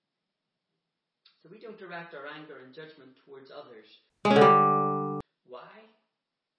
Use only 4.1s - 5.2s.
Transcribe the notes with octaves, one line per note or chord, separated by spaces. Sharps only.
G#3
C#4
D3
G3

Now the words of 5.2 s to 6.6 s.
why?